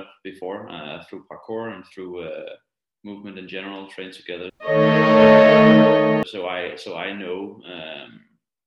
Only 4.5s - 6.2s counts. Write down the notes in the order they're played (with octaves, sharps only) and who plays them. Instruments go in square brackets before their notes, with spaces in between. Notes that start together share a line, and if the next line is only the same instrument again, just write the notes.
[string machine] D#3 A3 [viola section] A4 C#5 D#5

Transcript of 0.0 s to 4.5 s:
before uh, through parkour and through uh, movement in general, trained together.